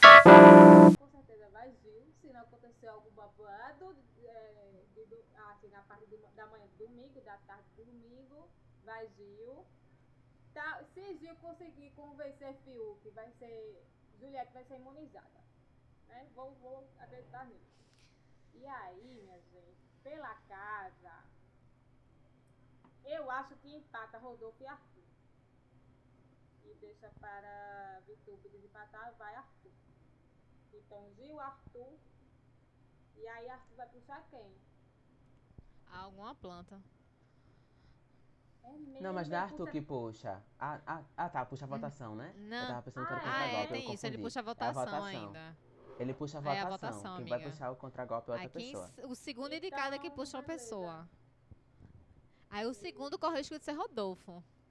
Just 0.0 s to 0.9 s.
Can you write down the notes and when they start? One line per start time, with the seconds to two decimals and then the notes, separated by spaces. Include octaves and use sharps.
0.03 D5 E5 C#6 F6 G#6 B6
0.26 F3 G3 D4 E4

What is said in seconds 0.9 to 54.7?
Com certeza vai Gil. Se não acontecer algum babado, é, de do- assim, na parte do- da manhã do domingo, da tarde do domingo, vai Gil. Tá, se Gil conseguir convencer Fiuk, vai ser. Juliette vai ser imunizada. Né? Vou, vou acreditar nisso. E aí, minha gente, pela casa, eu acho que empata Rodolfo e Arthur. E deixa para Vitube desempatar, vai Arthur. Então, Gil, Arthur. E aí, Arthur vai puxar quem? Alguma planta. É mesmo, Não, mas ele da Arthur puxa- que puxa. Ah, ah, ah, tá, puxa a votação, né? Não. Eu tava pensando que era Ah, Ah, é, golpe, tem isso. Ele puxa a É votação, ainda. Ele puxa a É, a votação. votação, Quem vai amiga. puxar o contragolpe é outra Aqui, pessoa. o segundo indicado é que Então, puxa uma beleza. pessoa. Aí o segundo corre o risco de ser Rodolfo.